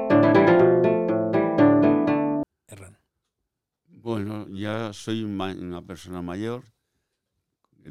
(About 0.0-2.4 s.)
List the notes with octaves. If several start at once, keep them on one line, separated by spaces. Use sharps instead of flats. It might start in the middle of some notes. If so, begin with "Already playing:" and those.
Already playing: A3 C4
A2 D3 D4
E3 E4
E3 G3 E4
F3 F4
B2
A3
A2
E3 G3
A2 D3 D4
E3 A3 B3
D3 A3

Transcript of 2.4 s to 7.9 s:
Herrán? Bueno, ya soy una persona mayor. He